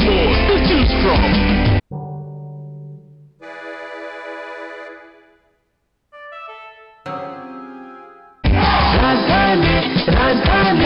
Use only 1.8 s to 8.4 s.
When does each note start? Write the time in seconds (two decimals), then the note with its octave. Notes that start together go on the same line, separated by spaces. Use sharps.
1.91 D3 F#3 G3
3.41 E4 G#4 B4 D5
6.12 D5
6.32 E5
6.48 A4
7.06 F#3 C4 C#4 F4 G4 G#4 E6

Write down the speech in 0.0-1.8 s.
more to choose from